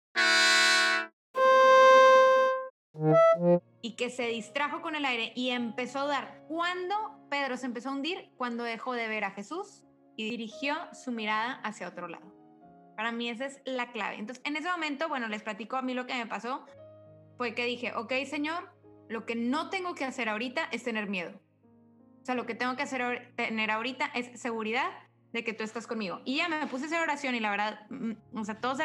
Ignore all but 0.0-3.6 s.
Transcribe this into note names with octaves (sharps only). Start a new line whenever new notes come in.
A3 E4 F#4
C5
D#3
E5
F3